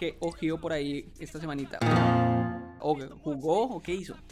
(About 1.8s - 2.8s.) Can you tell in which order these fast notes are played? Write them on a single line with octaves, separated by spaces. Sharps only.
A#2 D#3 F2 F3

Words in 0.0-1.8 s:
¿Qué ojió por ahí esta semanita?